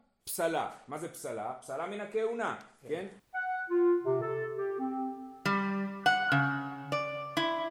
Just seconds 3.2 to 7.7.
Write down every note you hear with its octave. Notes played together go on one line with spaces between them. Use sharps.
F#5
F4
C3
A4
G4
C4
G3
F#5
C#3
D5
E4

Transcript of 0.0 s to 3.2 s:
פסלה. מה זה פסלה? פסלה מן הכהונה, כן?